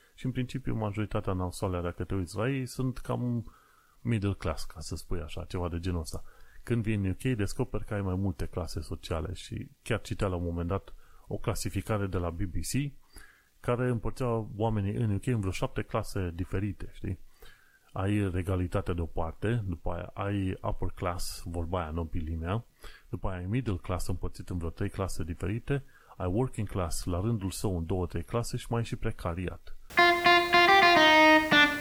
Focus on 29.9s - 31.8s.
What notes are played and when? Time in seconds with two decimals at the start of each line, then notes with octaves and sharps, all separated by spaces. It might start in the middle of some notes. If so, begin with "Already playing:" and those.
29.99 F4
30.26 F4
30.54 F4
30.68 G4
30.83 F4
30.96 D#4
31.53 D4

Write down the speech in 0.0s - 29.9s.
Și în principiu majoritatea în Australia, dacă te uiți la ei, sunt cam middle class, ca să spui așa, ceva de genul ăsta. Când vii în UK, descoperi că ai mai multe clase sociale și chiar citea la un moment dat o clasificare de la BBC care împărțea oamenii în UK în vreo șapte clase diferite, știi? Ai regalitate de o parte, după aia ai upper class, vorba aia, nobilimea, după aia ai middle class împărțit în vreo trei clase diferite, ai working class la rândul său în două, trei clase și mai ai și precariat.